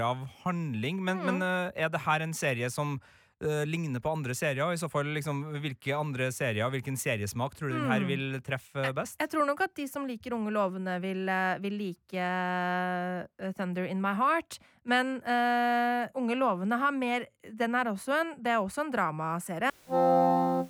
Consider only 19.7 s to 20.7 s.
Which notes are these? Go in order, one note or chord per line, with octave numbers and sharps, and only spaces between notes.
F3 C4